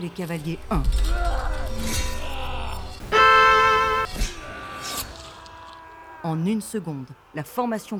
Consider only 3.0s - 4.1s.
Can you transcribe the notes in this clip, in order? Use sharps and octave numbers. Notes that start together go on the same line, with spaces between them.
A4 C5